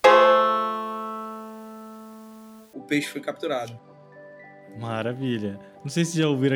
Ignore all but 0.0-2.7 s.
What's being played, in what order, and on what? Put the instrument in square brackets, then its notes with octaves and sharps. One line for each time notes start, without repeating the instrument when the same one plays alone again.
[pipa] F3 A3 G#4 C5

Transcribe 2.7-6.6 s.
o peixe foi capturado. Maravilha. Não sei se já ouviram